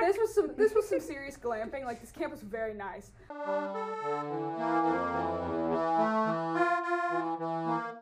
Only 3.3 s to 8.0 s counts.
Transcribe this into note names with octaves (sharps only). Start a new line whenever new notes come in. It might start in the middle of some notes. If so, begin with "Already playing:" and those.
Already playing: D4
G3
A4
D3
E3
A#3
F2
E3
E2
E3
A3
E3
F4
F4
E3
E3
A#3